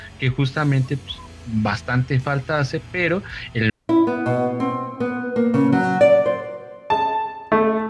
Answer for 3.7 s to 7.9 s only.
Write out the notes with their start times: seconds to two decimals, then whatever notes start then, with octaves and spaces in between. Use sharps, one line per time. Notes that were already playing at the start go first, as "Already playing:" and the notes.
3.89 E4
4.07 B3
4.26 B2
4.60 C4
5.00 B3
5.36 A#3
5.54 C#3
5.72 F#3
6.01 D5
6.26 C5
6.90 A5
7.52 A3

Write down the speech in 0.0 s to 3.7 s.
que justamente pues, bastante falta hace, pero en